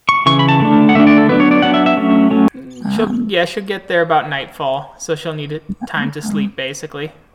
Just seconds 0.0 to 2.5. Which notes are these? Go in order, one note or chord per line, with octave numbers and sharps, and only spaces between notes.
C#6
C#3 E3 C#6
B5
A5
D3 A3 D4
F#5
D3 A3 D4 E5
D5
A4
F#3 B3 D4 B4
C#5
D5
F#3 B3 D4 F#5
E5
E5
F#3 A3 C#4
F#3 A3 C#4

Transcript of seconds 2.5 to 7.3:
She'll, yeah, she'll get there about nightfall, so she'll need time to sleep, basically.